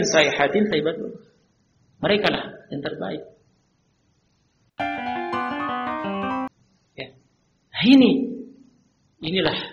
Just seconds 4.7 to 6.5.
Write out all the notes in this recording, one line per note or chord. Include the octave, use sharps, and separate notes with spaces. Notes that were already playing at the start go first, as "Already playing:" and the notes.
D4 F5 G5
B3
F#5 G#5
F4
B3 C6 D6
D4
C#6 D#6
B3
D#4 C6 D6
G3
C#6
C4 D6
B5 C#6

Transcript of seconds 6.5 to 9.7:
Ini inilah